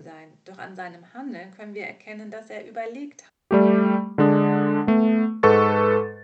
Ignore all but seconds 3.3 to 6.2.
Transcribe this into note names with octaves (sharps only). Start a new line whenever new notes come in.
G3 A3 G4
D3 G#3 D4 D#6
A3 B3
G#2 A4 B4 C#6 A6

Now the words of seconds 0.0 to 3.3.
sei, doch an seinem Handeln können wir erkennen, dass er überlegt